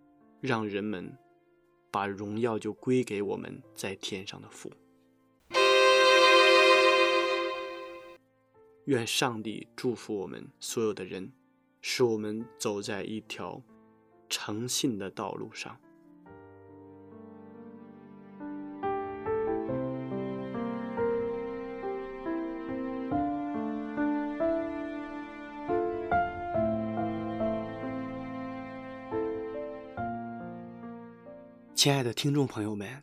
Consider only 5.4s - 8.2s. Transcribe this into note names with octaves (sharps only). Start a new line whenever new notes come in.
F4 G4 C5 D#5